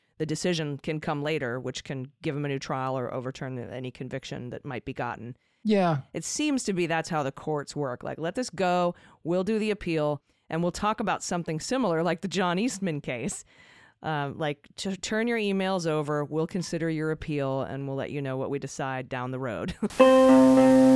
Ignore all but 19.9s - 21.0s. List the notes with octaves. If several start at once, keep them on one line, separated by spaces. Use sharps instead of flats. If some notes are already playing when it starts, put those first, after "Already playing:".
C4 C5
C3
C4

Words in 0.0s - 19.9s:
the decision can come later, which can give them a new trial or overturn any conviction that might be gotten. Yeah. It seems to be that's how the courts work. Like, let this go, we'll do the appeal, and we'll talk about something similar, like the John Eastman case, um, like to turn your emails over. We'll consider your appeal, and we'll let you know what we decide down the road.